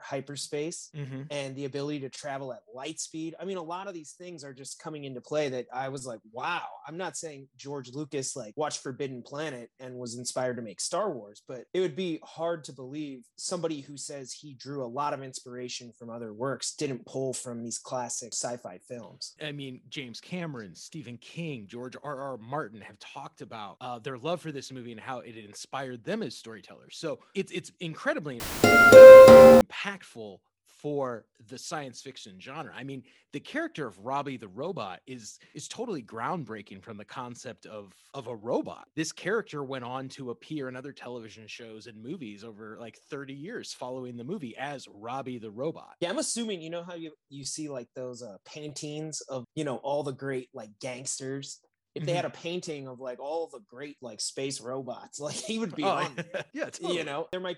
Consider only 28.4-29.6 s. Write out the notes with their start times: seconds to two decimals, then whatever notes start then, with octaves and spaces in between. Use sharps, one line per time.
28.64 F5
28.92 C5
29.28 D#2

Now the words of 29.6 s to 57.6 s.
impactful for the science fiction genre. I mean, the character of Robby the robot is is totally groundbreaking from the concept of of a robot. This character went on to appear in other television shows and movies over like 30 years following the movie as Robby the robot. Yeah, I'm assuming you know how you you see like those uh, paintings of you know all the great like gangsters. If they Mhm. had a painting of like all the great like space robots, like he would be Oh, on. there. yeah, totally. you know there might